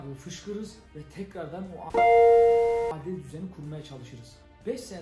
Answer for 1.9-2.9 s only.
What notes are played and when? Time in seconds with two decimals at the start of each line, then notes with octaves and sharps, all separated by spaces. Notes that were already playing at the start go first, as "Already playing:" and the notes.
1.94 A#4 F5